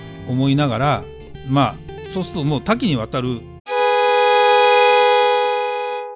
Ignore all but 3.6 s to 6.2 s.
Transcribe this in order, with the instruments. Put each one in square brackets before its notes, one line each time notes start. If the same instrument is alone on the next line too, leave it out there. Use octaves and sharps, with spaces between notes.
[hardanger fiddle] G#4 B4